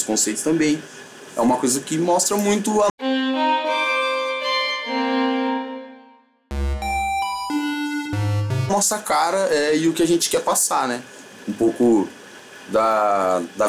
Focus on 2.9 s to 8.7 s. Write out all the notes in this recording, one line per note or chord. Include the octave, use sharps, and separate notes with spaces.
C4
D#4
C5 D6
D5 C6
A#3 C4
C#2
G5
B5
D4
G#2
C3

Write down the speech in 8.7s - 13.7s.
nossa cara é, e o que a gente quer passar, né? Um pouco da, da